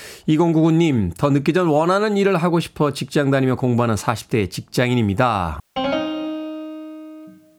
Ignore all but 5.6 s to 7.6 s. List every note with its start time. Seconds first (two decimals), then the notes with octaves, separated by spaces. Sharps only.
5.76 C4
5.84 C#4
5.92 D#4